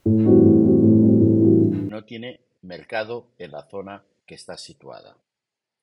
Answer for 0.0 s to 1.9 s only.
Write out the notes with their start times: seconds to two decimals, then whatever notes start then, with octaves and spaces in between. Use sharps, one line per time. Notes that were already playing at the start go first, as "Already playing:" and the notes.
0.06 A2
0.25 E3 G3 C4 F#4
0.44 A2
0.64 E3 G3 C4 F#4
0.83 A2
1.02 E3 G3 C4 F#4
1.21 A2
1.41 E3 G3 C4 F#4
1.60 G2